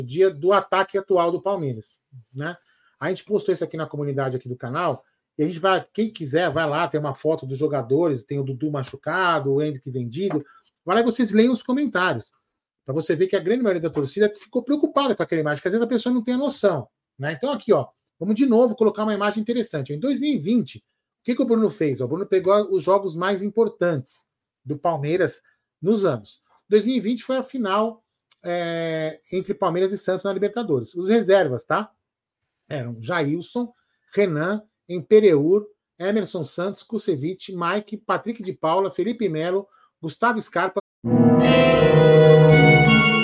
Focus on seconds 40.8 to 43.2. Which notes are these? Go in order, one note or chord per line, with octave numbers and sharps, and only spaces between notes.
A#2 D#3 E3 B3
D2 C4 E5
D#3 B4
C#2 F#5
A3 C#6 F6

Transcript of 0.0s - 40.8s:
dia do ataque atual do Palmeiras, né? A gente postou isso aqui na comunidade aqui do canal. E a gente vai, quem quiser, vai lá, tem uma foto dos jogadores, tem o Dudu machucado, o Hendrick vendido. E vocês leem os comentários para você ver que a grande maioria da torcida ficou preocupada com aquela imagem, que às vezes a pessoa não tem a noção. Né? Então, aqui, ó, vamos de novo colocar uma imagem interessante. Em 2020, o que, que o Bruno fez? O Bruno pegou os jogos mais importantes do Palmeiras nos anos. 2020 foi a final é, entre Palmeiras e Santos na Libertadores. Os reservas, tá? Eram Jailson, Renan, Empereur, Emerson Santos, Kusevich, Mike, Patrick de Paula, Felipe Melo, Gustavo Scarpa,